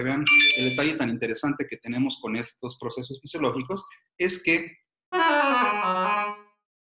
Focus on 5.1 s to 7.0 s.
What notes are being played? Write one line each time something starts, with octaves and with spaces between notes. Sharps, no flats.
F#4
E4
D4
C#4
B3
G#3
G#3
F#3
F#3
G#3
G#3